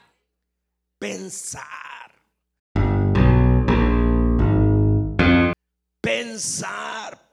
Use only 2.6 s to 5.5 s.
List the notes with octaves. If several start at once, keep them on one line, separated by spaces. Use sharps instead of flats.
G1
B1
A#1
G#1
F2